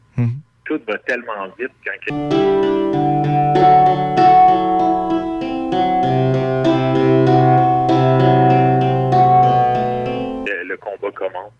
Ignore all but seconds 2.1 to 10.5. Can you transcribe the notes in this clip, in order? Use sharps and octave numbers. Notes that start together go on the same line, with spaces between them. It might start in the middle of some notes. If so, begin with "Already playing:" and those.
Already playing: D3 D4
G3 E4 G4
D4
D3
D3
F#3 F#4 A4
F#3
E4 F#4 A4
F#3
E4
E4
C4
F#3
C3
C3
C3 E4 G4
C3
C3 F#4
C3
C3 E4
F#3
C4
C4
A3 F#4
B2
A3
C4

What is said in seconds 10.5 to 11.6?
le combat commence.